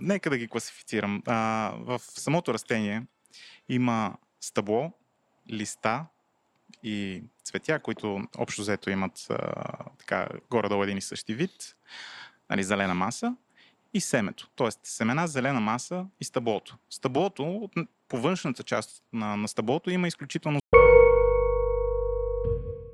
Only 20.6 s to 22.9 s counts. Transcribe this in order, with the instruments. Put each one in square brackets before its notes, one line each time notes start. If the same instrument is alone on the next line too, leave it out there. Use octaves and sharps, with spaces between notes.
[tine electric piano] G1 A#4 B4 C#6 C#7